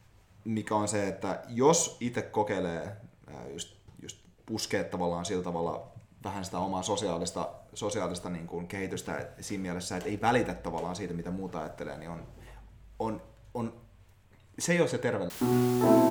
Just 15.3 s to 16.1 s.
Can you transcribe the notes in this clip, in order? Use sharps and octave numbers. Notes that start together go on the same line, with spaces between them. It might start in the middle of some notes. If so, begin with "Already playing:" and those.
B2
A3 C4 E4 A4